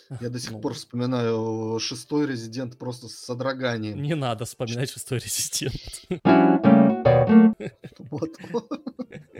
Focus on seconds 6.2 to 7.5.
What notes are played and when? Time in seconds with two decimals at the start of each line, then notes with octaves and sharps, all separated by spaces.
6.25 F3 G3 C#4 D4 E4 F#4
6.63 C#3 G3 A3 A#3 C#4
6.89 F#4
7.05 D#2 B2 C#5 D5
7.27 F#3 A3 A#3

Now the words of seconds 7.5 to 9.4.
Вот.